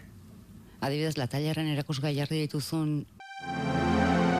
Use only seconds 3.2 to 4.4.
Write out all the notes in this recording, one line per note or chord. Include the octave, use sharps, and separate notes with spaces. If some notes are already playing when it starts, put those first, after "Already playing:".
Already playing: G5
E2 C#3 F3 A3 C4
F#5
A#2 F3 F#5